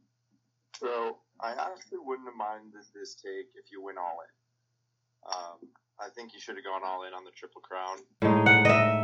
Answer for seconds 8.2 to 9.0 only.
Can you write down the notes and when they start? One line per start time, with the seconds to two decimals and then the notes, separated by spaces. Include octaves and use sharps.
8.22 A2 G#3 D#4
8.46 F#5
8.65 D#5 E5